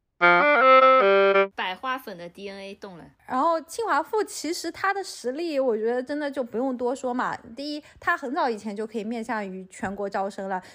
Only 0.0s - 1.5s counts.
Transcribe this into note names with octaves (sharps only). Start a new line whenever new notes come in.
F3
D4
A#3
C4
C4
G3
G3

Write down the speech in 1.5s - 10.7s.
百花粉的 DNA 动了。然后清华附其实它的实力，我觉得真的就不用多说嘛。第一，它很早以前就可以面向于全国招生了。